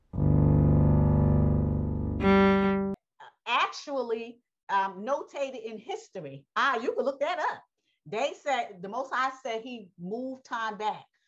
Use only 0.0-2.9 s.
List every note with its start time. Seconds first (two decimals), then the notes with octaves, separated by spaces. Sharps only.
0.15 G1 D2
2.21 G3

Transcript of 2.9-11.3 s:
actually um, notated in history. Ah, you can look that up. They said the Most High said He moved time back,